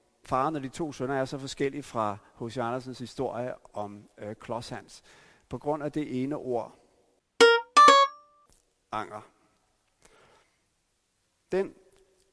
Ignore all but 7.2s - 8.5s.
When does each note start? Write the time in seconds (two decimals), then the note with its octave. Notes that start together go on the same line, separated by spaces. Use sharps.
7.40 A#4
7.77 D5
7.88 C#5